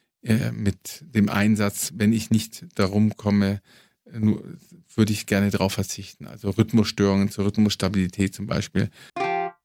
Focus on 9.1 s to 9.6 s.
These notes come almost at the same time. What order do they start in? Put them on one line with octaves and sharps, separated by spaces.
F4 G4 F3